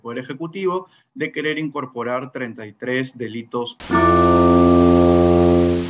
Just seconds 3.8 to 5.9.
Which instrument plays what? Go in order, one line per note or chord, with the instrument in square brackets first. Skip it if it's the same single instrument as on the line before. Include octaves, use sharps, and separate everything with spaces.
[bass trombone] F2 [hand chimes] C4 E4 D6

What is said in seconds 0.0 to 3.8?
Poder Ejecutivo de querer incorporar 33 delitos